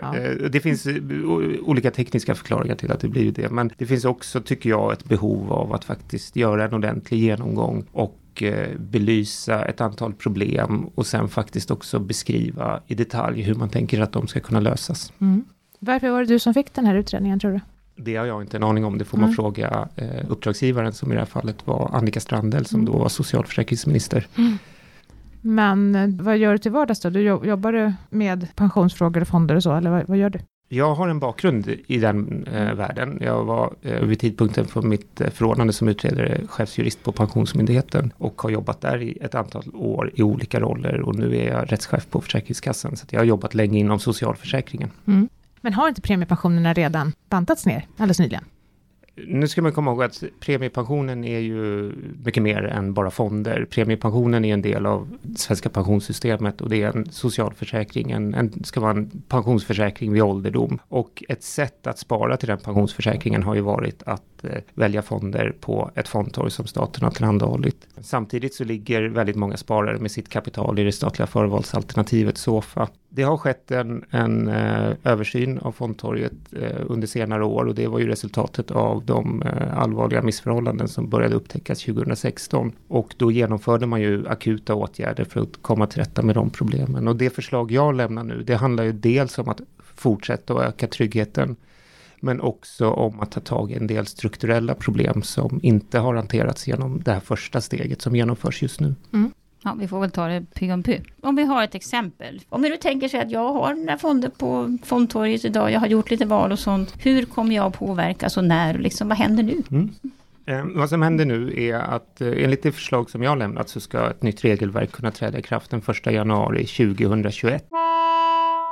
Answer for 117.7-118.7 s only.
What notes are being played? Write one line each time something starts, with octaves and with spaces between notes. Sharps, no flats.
E4